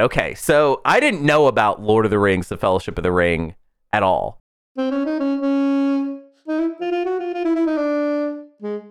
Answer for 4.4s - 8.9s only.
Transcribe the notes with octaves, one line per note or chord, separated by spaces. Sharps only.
C4
C#4
D#4
C#4
C#4
D#4
E4
F4
F4
F#4
F4
F4
E4
E4
D#4
D4
G#3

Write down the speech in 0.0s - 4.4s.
Okay. So I didn't know about Lord of the Rings: The Fellowship of the Ring at all.